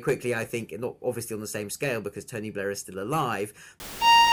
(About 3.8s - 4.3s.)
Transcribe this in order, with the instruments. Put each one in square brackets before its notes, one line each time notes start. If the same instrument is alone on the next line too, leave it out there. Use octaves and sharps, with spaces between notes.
[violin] A#5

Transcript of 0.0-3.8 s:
quickly, I think, not obviously on the same scale because Tony Blair is still alive,